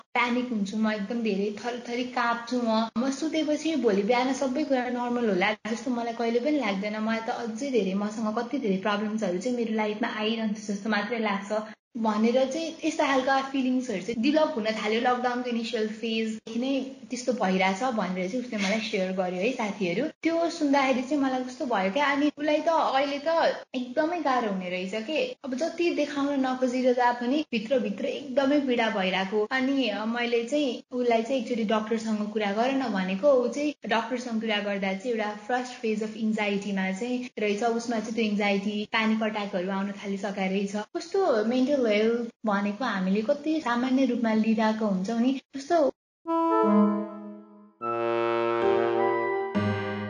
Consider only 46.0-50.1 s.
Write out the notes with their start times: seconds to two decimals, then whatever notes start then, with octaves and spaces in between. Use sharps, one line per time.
46.28 E4
46.51 A4
46.64 G#3
47.83 A#2 E6
48.62 G4
48.99 B5
49.55 G#2 G4